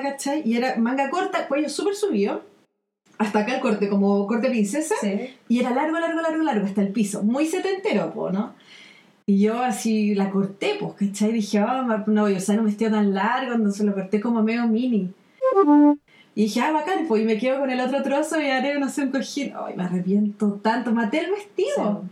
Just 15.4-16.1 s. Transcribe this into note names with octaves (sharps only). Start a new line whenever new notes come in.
C5
G4
D4